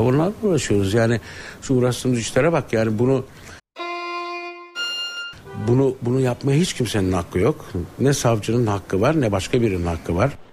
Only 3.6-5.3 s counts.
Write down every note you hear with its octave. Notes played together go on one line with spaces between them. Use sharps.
F4
F6